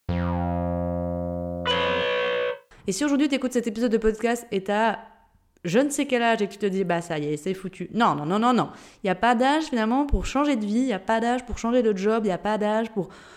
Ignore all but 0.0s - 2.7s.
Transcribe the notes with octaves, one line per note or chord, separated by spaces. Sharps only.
F2
B4 C#5